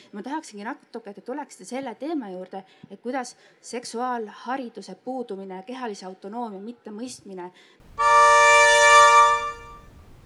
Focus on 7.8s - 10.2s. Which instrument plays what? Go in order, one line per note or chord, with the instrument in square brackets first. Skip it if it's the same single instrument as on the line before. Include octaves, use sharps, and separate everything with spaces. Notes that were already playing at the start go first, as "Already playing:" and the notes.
[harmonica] A#4 D5 D6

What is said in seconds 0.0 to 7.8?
ma tahaksingi natuke, et te tuleksite selle teema juurde, et kuidas seksuaalhariduse puudumine, kehalise autonoomia mittemõistmine,